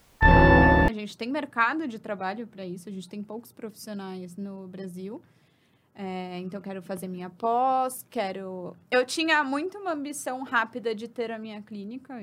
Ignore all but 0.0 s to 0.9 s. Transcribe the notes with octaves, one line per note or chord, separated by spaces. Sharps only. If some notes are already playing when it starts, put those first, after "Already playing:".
D1 G#1 E3 C#4 A5